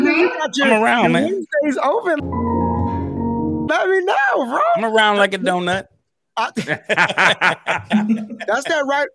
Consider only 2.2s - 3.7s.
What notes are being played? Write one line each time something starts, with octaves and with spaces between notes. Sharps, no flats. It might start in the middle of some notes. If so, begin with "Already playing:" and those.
Already playing: F2 C#3 G#5
A#3 B5
A#5
F3
G#5
B5
F#2 A#5
F#1
A#3 A#5
D#3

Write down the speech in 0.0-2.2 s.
You got your, I'm around, man. Wednesdays open.